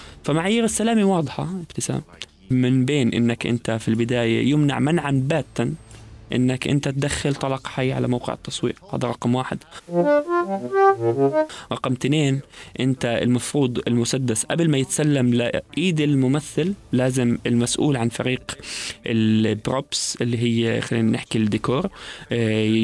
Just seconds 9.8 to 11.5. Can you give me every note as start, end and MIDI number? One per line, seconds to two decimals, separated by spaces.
9.90 10.00 53
10.01 10.18 62
10.27 10.40 65
10.44 10.55 55
10.56 10.66 47
10.71 10.89 67
10.94 11.10 46
11.12 11.26 49
11.31 11.41 63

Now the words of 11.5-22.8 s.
رقم اثنين أنت المفروض المسدس قبل ما يتسلم لأيد الممثل لازم المسؤول عن فريق ال props اللي هي خلينا نحكي الديكور آه،